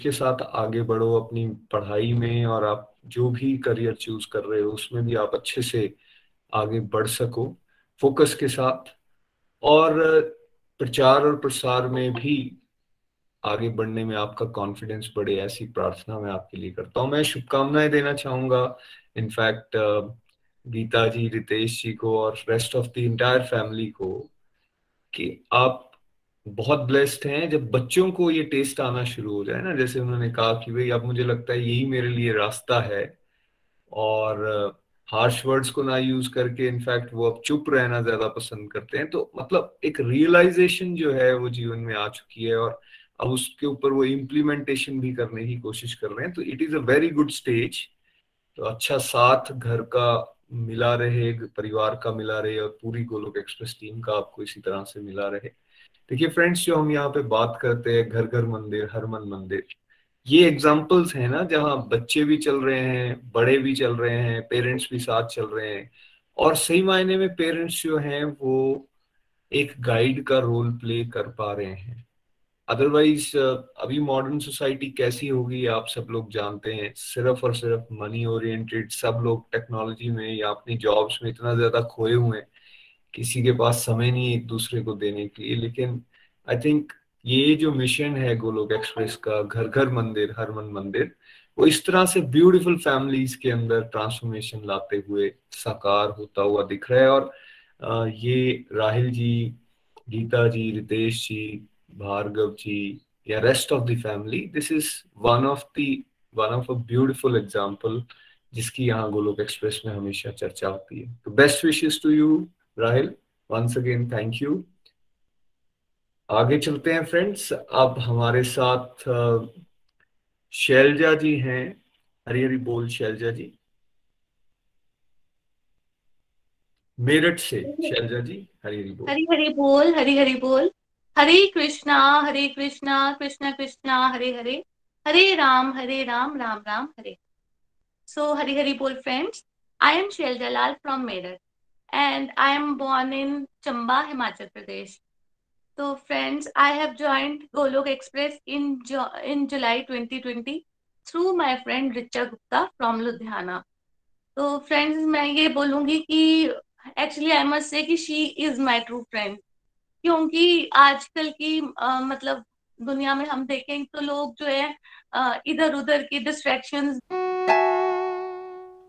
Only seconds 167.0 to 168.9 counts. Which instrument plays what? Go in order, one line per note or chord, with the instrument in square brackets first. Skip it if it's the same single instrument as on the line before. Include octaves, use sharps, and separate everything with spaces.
[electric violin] F#4
[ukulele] E5 G#5 A5